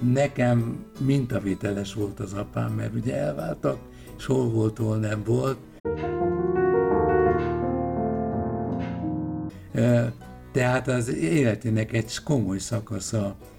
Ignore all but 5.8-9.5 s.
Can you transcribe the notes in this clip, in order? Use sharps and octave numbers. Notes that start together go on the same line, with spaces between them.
D#2 A#4
F4
F3 F4
F#4
C#3 F#4
A#4
D#2 A4
F#4
A#2 F4
C4
A3
A#2
F2
D#3